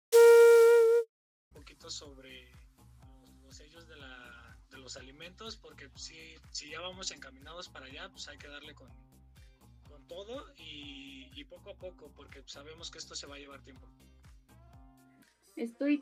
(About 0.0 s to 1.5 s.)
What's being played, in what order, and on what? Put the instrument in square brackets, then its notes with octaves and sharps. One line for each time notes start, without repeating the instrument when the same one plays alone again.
[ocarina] A#4